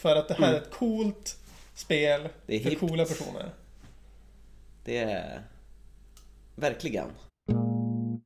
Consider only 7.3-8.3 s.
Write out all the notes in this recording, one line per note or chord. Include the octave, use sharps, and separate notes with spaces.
A#2 G#3